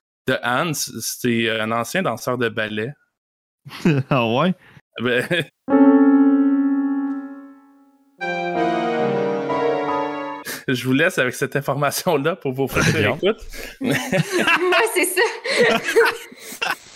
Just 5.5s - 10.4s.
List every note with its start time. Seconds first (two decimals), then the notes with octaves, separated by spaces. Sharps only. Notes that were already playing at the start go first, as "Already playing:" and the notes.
5.68 C4 C#4 A4
8.21 F3 G3 G5
8.55 D#3 A#3 E4 D#5 F#5
8.99 C#3 G3
9.49 D3 A#4 C#5 E5 B5
9.88 C#5 A5 B5 D#6